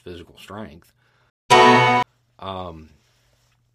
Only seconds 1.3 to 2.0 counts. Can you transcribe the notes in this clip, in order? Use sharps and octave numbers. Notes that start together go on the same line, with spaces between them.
B2 F#3 A3 B3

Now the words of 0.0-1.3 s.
physical strength.